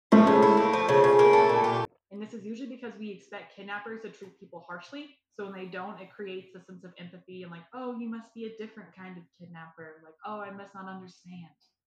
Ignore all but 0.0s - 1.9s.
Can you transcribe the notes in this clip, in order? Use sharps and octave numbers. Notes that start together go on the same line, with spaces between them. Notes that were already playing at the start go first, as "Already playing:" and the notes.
F3 A3
C#3
E4
A#3
F3
C#3
C#3
A#3
A3
A#2
G4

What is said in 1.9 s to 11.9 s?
and this is usually because we expect kidnappers to treat people harshly. So when they don't, it creates a sense of empathy and like, oh, you must be a different kind of kidnapper. Like, oh, I must not understand.